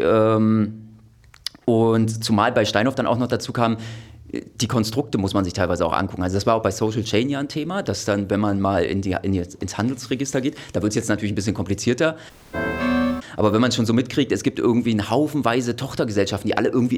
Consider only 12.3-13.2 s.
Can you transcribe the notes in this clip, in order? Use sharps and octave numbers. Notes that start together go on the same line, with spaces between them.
D#1 E2 C#4 E4 A4 C5 E5
B3 C#5 D5 E6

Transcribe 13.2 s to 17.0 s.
aber wenn man schon so mitkriegt, es gibt irgendwie einen Haufenweise Tochtergesellschaften, die alle irgendwie